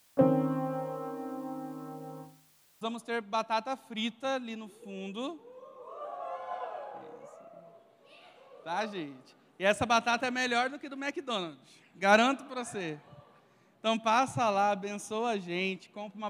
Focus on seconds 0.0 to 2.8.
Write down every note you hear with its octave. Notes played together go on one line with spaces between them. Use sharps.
D#3 C4 C#4